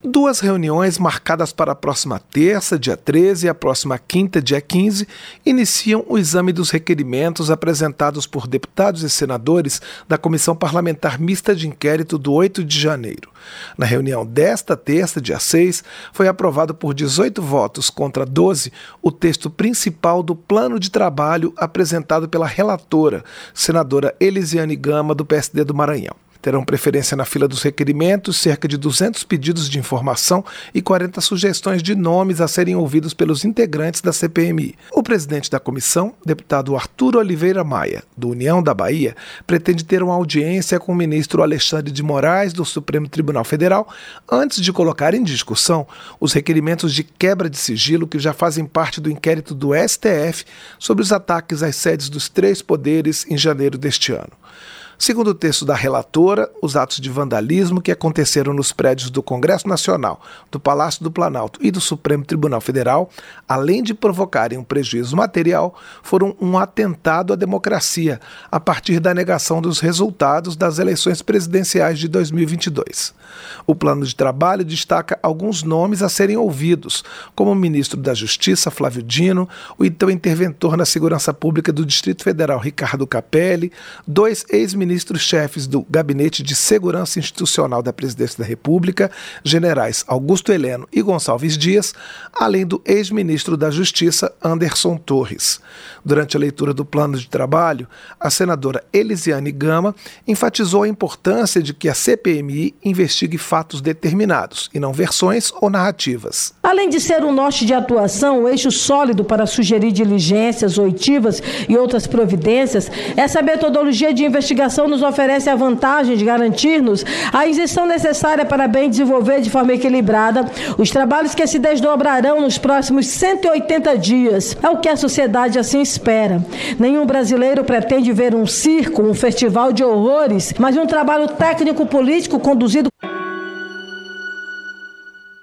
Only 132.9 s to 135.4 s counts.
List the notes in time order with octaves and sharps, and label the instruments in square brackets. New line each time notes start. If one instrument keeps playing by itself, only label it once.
[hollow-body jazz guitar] G3 E4 F#4 [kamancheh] F#6